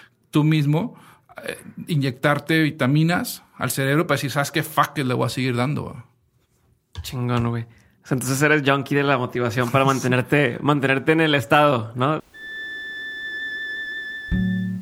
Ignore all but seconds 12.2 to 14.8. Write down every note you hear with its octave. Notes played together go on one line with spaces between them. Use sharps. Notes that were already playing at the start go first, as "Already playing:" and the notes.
A6
A2 F#3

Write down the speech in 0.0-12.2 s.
tú mismo eh, inyectarte vitaminas al cerebro para decir, ¿sabes qué? Fuck, le voy a seguir dando. Chingón, güey. Entonces eres junkie de la motivación para mantenerte, mantenerte en el estado, ¿no?